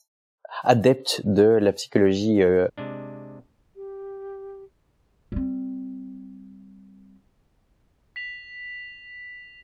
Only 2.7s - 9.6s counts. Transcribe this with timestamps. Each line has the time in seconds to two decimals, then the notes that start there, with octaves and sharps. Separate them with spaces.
2.78 C3 G#3 D4
3.76 G4
5.32 G3 C4
8.16 B6 F7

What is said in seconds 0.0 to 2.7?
adepte de la psychologie